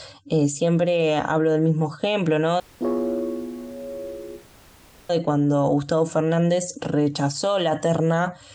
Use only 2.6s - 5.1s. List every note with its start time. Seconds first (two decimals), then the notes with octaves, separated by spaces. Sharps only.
2.81 B3 E4 F4 G#4 C#5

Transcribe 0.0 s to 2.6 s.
eh, siempre hablo del mismo ejemplo, ¿no?